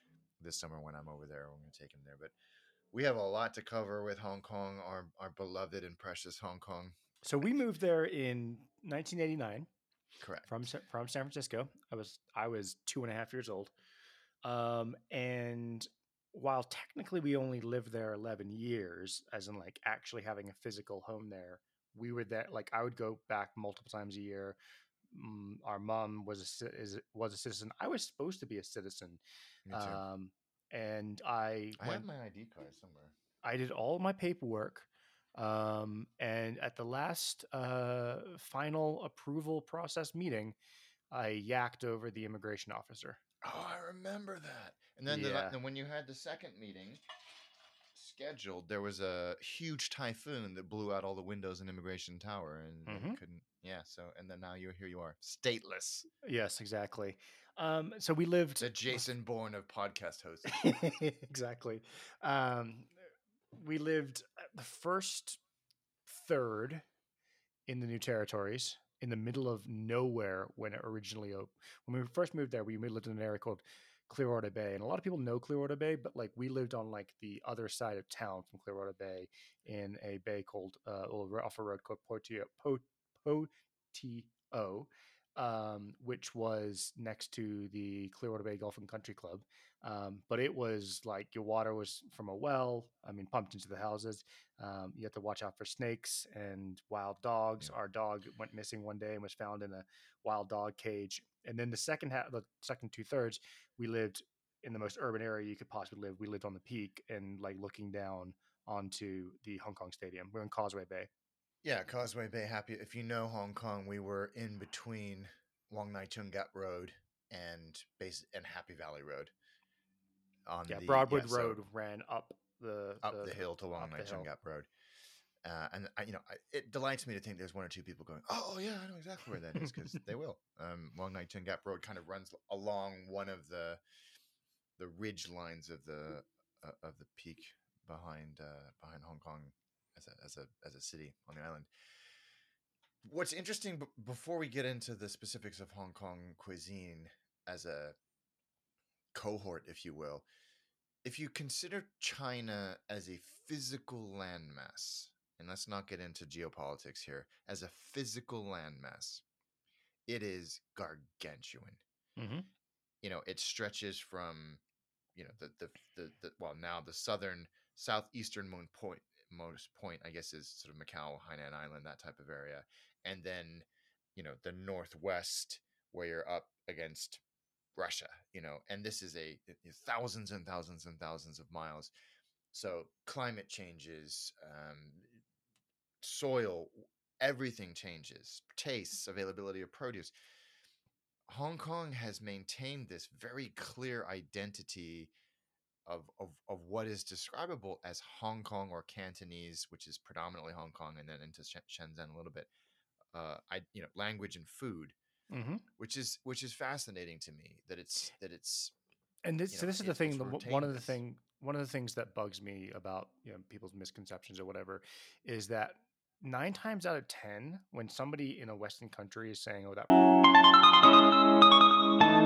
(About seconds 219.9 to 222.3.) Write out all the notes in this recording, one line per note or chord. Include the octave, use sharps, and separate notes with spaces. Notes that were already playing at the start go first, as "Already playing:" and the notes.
Already playing: F#3 C#4 E4
C6
A5
C6
E6
D#6
C6
G#3 C#4 E4 D#6
D#6
E6
D#6
C#6
D#6
D#6
E3 A3 D#4 A5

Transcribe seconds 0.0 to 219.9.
this summer when i'm over there we're going to take him there. But we have a lot to cover with hong kong our our beloved and precious hong kong. So we moved there in 1989 correct. from from San Francisco. I was I was two and a half years old, um, and while technically we only lived there eleven years, as in like actually having a physical home there, we were there. Like I would go back multiple times a year. Mm, our mom was a, is was a citizen. I was supposed to be a citizen, um, and I i went have my id card somewhere I did all my paperwork. Um, and at the last uh, final approval process meeting, I yacked over the immigration officer. Oh, I remember that. And then, the, Yeah. then when you had the second meeting scheduled, there was a huge typhoon that blew out all the windows in Immigration Tower, and Mhm. couldn't. Yeah. So, and then now you're here. You are stateless. Yes, exactly. Um, so we lived The Jason Bourne of podcast hosts. exactly. Um, we lived the first third in the new territories in the middle of nowhere when it originally opened. When we first moved there, we lived in an area called Clearwater Bay, and a lot of people know Clearwater Bay, but like we lived on like the other side of town from Clearwater Bay in a bay called uh, off a road called Portio, Po- Potio, um, which was next to the Clearwater Bay Golf and Country Club. Um, but it was like your water was from a well. I mean, pumped into the houses. Um, you had to watch out for snakes and wild dogs. Yeah. Our dog went missing one day and was found in a wild dog cage. And then the second half, the second two thirds, we lived in the most urban area you could possibly live. We lived on the peak and like looking down onto the Hong Kong Stadium. We're in Causeway Bay. Yeah, Causeway Bay. Happy if you know Hong Kong, we were in between Wong Nai Chung Gap Road and base and Happy Valley Road. On Yeah, the, Broadwood yeah, so Road ran up the up the, hill to Wong Nai the Chung. Gap Road. Uh, and I, you know, I, it delights me to think there's one or two people going, "Oh yeah, I know exactly where that is," because they will. Um, Wong Nai Chung Gap Road kind of runs along one of the the ridge lines of the uh, of the peak behind uh, behind Hong Kong as a as a as a city on the island. What's interesting b- before we get into the specifics of Hong Kong cuisine as a cohort, if you will, if you consider China as a physical landmass, and let's not get into geopolitics here, as a physical landmass, it is gargantuan Mm-hmm. you know it stretches from you know the the the, the well now the southern southeasternmost point most point i guess is sort of macau hainan island that type of area. And then you know the northwest where you're up against russia you know and this is a thousands and thousands and thousands of miles. So climate changes um, soil everything changes tastes availability of produce. Hong Kong has maintained this very clear identity of, of of what is describable as Hong Kong or Cantonese, which is predominantly Hong Kong, and then into Shenzhen a little bit. Uh, I you know language and food, Mm-hmm. which is which is fascinating to me that it's that it's And this, you so this is the thing. The, one of the thing, one of the things that bugs me about you know people's misconceptions or whatever is that nine times out of ten, when somebody in a Western country is saying, "Oh, that